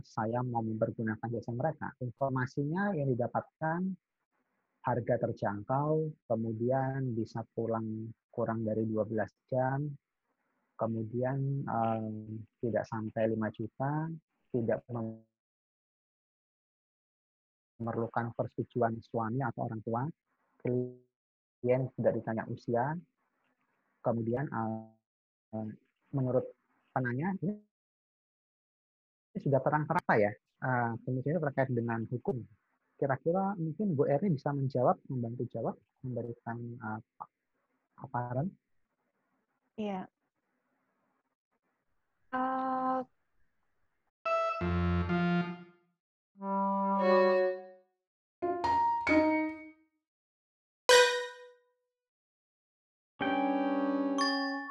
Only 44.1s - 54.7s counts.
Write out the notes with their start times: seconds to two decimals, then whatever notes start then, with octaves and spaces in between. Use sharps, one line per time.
44.26 E5
44.61 F2
45.09 F3
46.38 G3
46.97 F#4 C#5
48.42 F4
48.64 A#5
49.07 D#4 C#7
50.89 B4 G6 A#6
53.21 G2 C#4 G5
54.18 C#6 A6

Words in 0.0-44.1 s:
saya mau mempergunakan jasa mereka. Informasinya yang didapatkan harga terjangkau, kemudian bisa pulang kurang dari 12 jam, kemudian um, tidak sampai 5 juta, tidak memerlukan persetujuan suami atau orang tua, klien tidak ditanya usia, kemudian uh, menurut penanya ini sudah terang-terang ya uh, terkait dengan hukum. Kira-kira mungkin Bu Erni bisa menjawab, membantu jawab, memberikan uh, paparan. Iya. Uh,